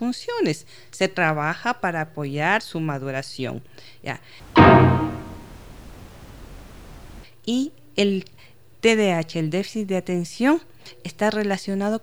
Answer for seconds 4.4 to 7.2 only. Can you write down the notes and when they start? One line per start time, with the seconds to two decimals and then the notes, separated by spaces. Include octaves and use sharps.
4.56 F#2 C3 A#3 D#4 C5 A#5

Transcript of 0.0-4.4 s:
funciones. Se trabaja para apoyar su maduración. ¿ya?